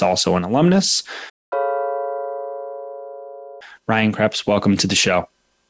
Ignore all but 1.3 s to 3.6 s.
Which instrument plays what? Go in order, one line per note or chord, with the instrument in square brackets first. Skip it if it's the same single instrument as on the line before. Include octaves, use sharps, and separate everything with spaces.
[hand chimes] G#4 A4 C#5 F5 B5 F6